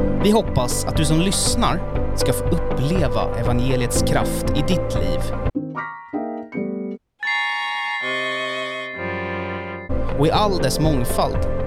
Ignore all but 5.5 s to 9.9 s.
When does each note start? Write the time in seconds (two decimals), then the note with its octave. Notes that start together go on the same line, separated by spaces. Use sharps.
5.55 D#3 C4
5.75 A#5 C#6 D6 F6 A#6 B6
6.13 A#3 D#4 G#4 E5 G5
6.52 G3 A3 B3 C#7
7.23 G#5 A#5 C#6 A6 C7
8.02 C3 D#5 C#6
8.95 F#2 F3 G3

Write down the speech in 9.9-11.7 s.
och i all dess mångfald,